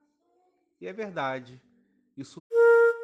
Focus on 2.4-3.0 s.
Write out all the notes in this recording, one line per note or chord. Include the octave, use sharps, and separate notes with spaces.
A#4